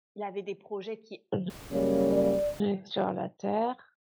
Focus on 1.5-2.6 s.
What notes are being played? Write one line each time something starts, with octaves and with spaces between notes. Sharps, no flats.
F#2 C#3 G3 A#3 C#5
D5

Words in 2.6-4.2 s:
sur la terre.